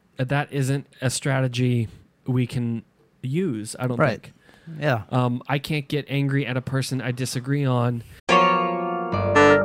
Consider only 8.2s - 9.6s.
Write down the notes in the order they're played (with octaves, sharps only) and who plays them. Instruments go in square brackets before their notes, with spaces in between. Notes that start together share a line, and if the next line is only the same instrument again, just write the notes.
[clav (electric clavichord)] F3 F#3 B3 [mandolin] A#3 F4 C#5
[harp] G1 D5
[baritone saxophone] D3 [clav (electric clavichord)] A4 B4
[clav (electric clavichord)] A4 A#4